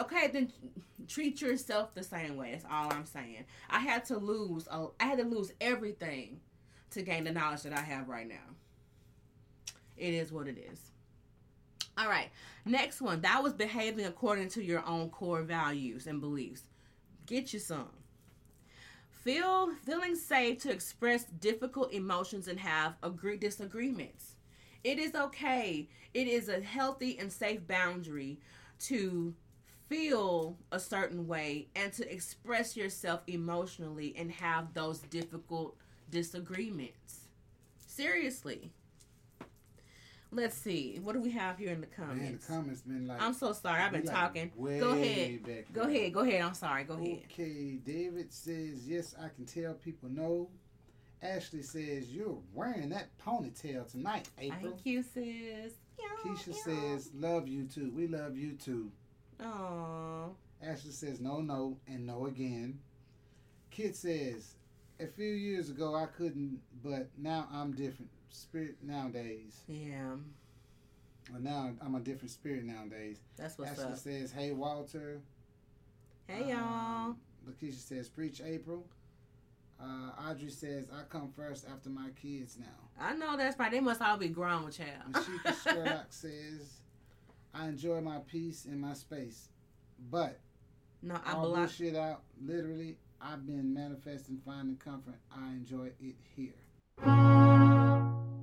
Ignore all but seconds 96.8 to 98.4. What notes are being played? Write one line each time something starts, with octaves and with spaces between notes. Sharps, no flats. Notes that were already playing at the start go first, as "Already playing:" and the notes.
A#2 C#4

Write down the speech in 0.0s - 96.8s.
Okay, then treat yourself the same way. That's all I'm saying. I had to lose. I had to lose everything to gain the knowledge that I have right now. It is what it is. All right, next one. That was behaving according to your own core values and beliefs. Get you some. Feel feeling safe to express difficult emotions and have agree disagreements. It is okay. It is a healthy and safe boundary to feel a certain way and to express yourself emotionally and have those difficult disagreements. Seriously. Let's see. What do we have here in the comments? Man, the comments been like. I'm so sorry. I've been like talking. Go ahead. Go ahead. Go ahead. I'm sorry. Go ahead. Okay, David says yes. I can tell people no. Ashley says you're wearing that ponytail tonight, April. Thank you, sis. Keisha says love you too. We love you too. "Oh, Ashley says no, no, and no again. Kit says a few years ago I couldn't, but now I'm different. Spirit nowadays. yeah, Well, now I'm a different spirit nowadays. that's what's Ashley up." says, "Hey Walter." Hey, y'all. Um, Lakeisha says, "Preach April." Uh, Audrey says, "I come first after my kids now." I know that's right. They must all be grown, child. Mashika Sherlock says, "I enjoy my peace and my space, but no, I all belong. bullshit out. Literally, I've been manifesting, finding comfort. I enjoy it here."